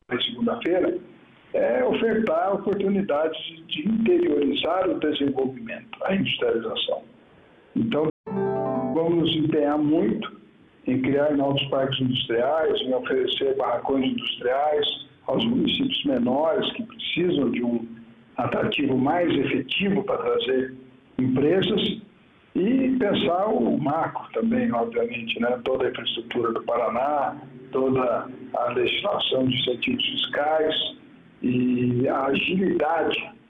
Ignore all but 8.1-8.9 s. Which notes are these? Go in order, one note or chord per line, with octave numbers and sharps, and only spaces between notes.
E2 C3 G3 A4
G4
E4
D4
C4
B3